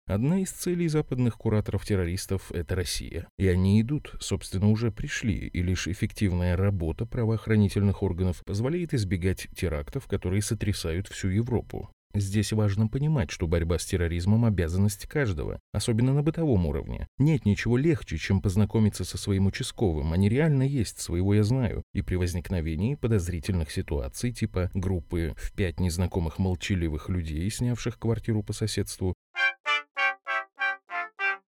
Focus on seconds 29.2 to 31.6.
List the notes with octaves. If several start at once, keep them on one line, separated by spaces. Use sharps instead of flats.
F4 C#5 G5
D4 A4 D5
C#4 G4 C#5 G5
E4 G4 C#5 E5 G5
C#4 G4 C#5 G5
G3 D4 F4 A4
G3 C#4 G4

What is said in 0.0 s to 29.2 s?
Одна из целей западных кураторов террористов– это Россия. И они идут, собственно, уже пришли, и лишь эффективная работа правоохранительных органов позволяет избегать терактов, которые сотрясают всю Европу. Здесь важно понимать, что борьба с терроризмом– обязанность каждого, особенно на бытовом уровне. Нет ничего легче, чем познакомиться со своим участковым, они реально есть, своего я знаю, и при возникновении подозрительных ситуаций типа группы в пять незнакомых молчаливых людей, снявших квартиру по соседству,